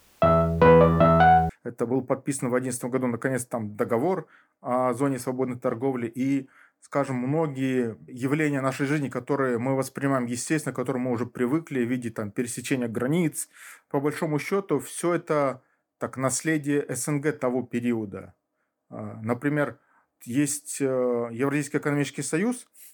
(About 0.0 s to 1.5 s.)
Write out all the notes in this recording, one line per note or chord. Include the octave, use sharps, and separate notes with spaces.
E2 E5
E2 B4
D5
E2 E5
F#5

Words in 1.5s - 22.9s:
Это был подписан в 2011 году, наконец, там договор о зоне свободной торговли. И, скажем, многие явления нашей жизни, которые мы воспринимаем естественно, к которым мы уже привыкли в виде там, пересечения границ, по большому счету, все это так, наследие СНГ того периода. А, например, есть э, Евразийский экономический союз,